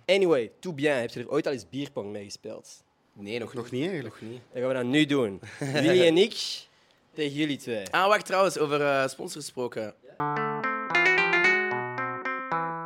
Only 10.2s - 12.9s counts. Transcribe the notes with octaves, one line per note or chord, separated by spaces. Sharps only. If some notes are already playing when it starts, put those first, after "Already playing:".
Already playing: D3
A3
C4
E3 F4
F#4
F3 G4
F4
G#3 F#4
B2
C4
C4
E3